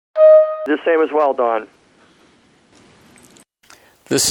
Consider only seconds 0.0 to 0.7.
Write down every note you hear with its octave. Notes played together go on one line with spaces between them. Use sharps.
D#5